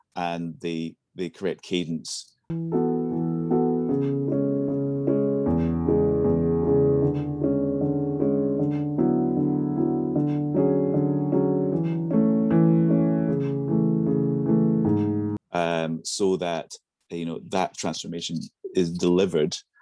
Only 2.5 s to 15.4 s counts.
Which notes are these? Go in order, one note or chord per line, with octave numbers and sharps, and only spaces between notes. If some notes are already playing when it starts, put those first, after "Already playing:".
Already playing: E3
B3 F#4 A4
E3
B3 F#4 A4
C#3
G#3 C#4
C#3
G#3 C#4
E2
C#3 G#3
E2
C#3 G#3
D3
G#3 C#4
D3
G#3 C#4
D3
F#3 B3 E4
D3
F#3 B3 E4
D3
F#3 C#4 G#4
D3
F#3 C#4 G#4
E3
A3 C#4
E3
A3 C#4
C#3
E3 A3
C#3
E3 A3
G#2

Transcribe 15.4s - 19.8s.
um, so that you know that transformation is delivered